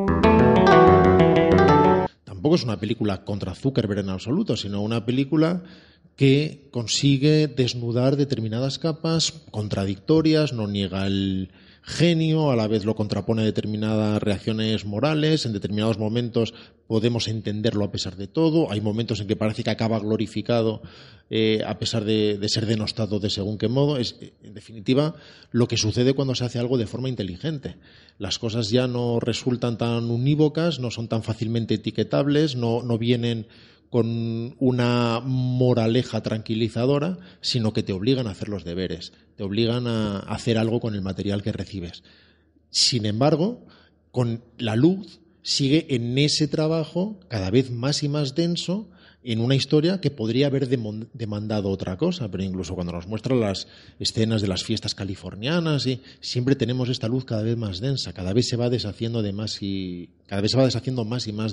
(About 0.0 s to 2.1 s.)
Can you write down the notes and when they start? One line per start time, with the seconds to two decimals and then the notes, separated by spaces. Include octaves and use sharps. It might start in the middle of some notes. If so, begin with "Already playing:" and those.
Already playing: G3
0.08 E2
0.23 E2 A3
0.39 B2
0.56 F#3
0.67 G4
0.71 E3 F#4
0.87 F#2
1.04 F#2
1.19 E3
1.36 E3
1.52 F#2
1.58 G4
1.68 D3 A4
1.84 F#3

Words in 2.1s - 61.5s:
Tampoco es una película contra Zuckerberg en absoluto, sino una película que consigue desnudar determinadas capas contradictorias, no niega el genio, a la vez lo contrapone a determinadas reacciones morales, en determinados momentos podemos entenderlo a pesar de todo, hay momentos en que parece que acaba glorificado eh, a pesar de, de ser denostado de según qué modo, es en definitiva lo que sucede cuando se hace algo de forma inteligente. Las cosas ya no resultan tan unívocas, no son tan fácilmente etiquetables, no, no vienen con una moraleja tranquilizadora, sino que te obligan a hacer los deberes, te obligan a hacer algo con el material que recibes. Sin embargo, con la luz sigue en ese trabajo cada vez más y más denso en una historia que podría haber demandado otra cosa, pero incluso cuando nos muestra las escenas de las fiestas californianas y siempre tenemos esta luz cada vez más densa, cada vez se va deshaciendo de más y cada vez se va deshaciendo más y más